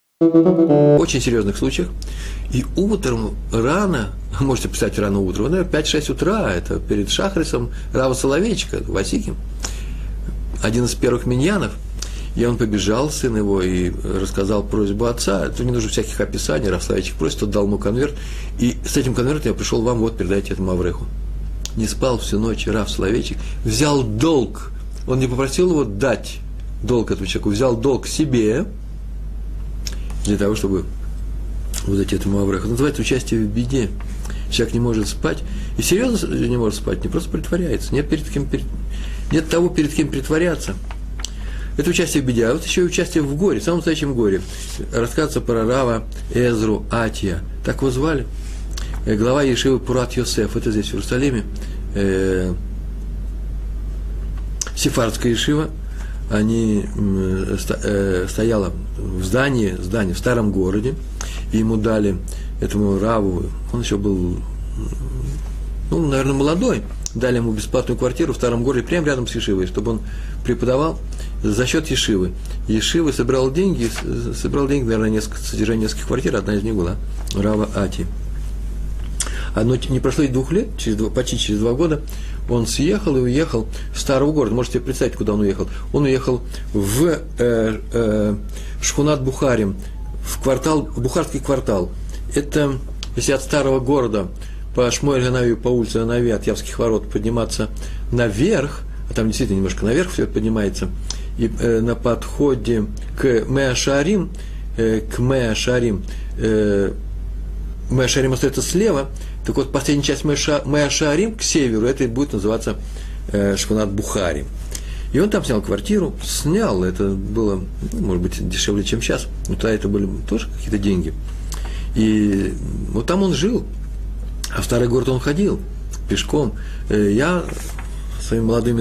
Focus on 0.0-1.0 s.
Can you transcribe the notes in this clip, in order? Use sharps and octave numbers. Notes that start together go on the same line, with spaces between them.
E3
E3
F#3
E3
D3